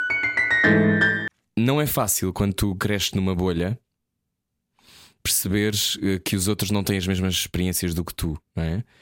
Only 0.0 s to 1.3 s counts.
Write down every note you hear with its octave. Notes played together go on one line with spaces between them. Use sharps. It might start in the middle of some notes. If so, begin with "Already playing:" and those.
Already playing: F#6
C#7
C7
B6
A#6
G#2 E3 A3 G6 A6
G6 A6